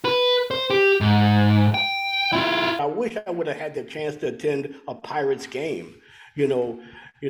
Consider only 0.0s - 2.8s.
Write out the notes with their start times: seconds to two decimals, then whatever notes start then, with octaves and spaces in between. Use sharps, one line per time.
0.05 B4
0.51 C5
0.70 G4
1.01 G#2
1.74 G5
2.33 E4 F4